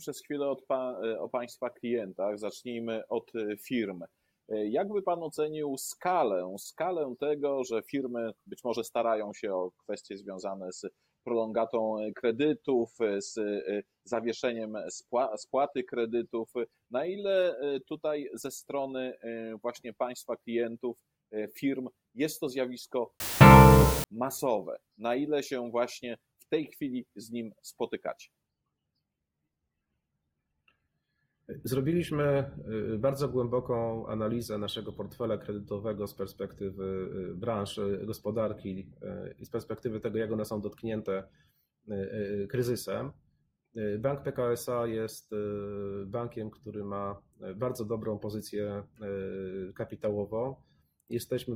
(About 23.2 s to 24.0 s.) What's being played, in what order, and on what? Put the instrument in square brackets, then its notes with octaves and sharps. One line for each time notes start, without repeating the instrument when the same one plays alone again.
[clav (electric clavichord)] C2 D3 D4 A4 A#4